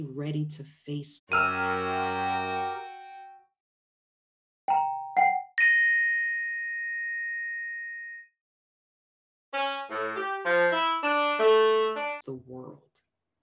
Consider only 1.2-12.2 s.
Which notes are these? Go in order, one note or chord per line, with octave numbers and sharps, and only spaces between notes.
F#2 F#4 G4 A#4 G5 E6 F6 D#7
G5 A#5
F#5 G5
A#6 D#7
C#4
A2
G4
F3
E4
D4
A3
D4